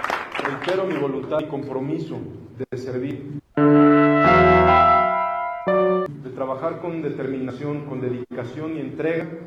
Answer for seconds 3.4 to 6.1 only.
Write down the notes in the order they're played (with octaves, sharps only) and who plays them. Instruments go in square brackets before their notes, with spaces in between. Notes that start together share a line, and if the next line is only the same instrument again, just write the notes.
[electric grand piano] D3 [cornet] E5
[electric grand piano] E2 F#3 F5
F5 G5 B5
F#3 D5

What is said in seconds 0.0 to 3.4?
reitero mi voluntad y compromiso de servir,